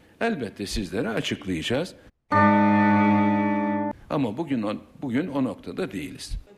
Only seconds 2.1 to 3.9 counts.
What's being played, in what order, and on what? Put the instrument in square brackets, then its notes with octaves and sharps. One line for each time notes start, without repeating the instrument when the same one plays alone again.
[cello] G#2 [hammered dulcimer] D4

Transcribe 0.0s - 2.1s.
elbette sizlere açıklayacağız.